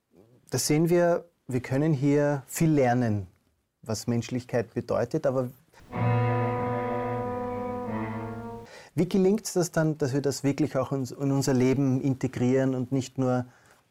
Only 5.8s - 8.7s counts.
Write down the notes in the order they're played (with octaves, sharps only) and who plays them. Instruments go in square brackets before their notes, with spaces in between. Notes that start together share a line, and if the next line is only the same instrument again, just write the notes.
[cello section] A#2 [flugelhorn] B3
[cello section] A#2
G#2
[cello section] A2 [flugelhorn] A#3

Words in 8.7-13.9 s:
wie gelingt es das dann, dass wir das wirklich auch in unser Leben integrieren und nicht nur